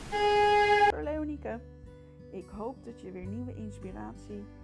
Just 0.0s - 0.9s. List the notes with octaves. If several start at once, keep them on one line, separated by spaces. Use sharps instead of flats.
G#4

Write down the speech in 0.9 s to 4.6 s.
door Leonieke. Ik hoop dat je weer nieuwe inspiratie